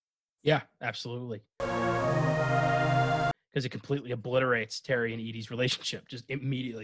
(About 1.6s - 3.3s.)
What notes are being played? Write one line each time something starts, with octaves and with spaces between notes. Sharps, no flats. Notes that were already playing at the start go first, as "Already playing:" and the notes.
Already playing: A#2 F3 C#5
C3 D#3 D#5
F5
C3 D#3 F5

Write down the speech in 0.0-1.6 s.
Yeah, absolutely.